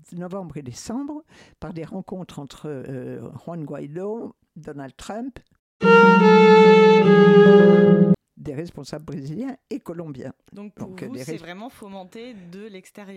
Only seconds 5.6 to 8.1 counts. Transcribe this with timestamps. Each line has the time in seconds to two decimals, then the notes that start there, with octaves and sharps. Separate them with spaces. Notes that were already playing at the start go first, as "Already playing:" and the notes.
5.82 F3 G3 A#4
6.03 F#3 G#3
6.23 A4
6.64 F3 G3
6.99 G3
7.05 E3 F#3 G#4
7.46 F3 G3
7.59 F3 G3
7.73 F3 G3
7.87 E3 F#3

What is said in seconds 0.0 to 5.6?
novembre et décembre par des rencontres entre euh, Juan Guaido, Donald Trump,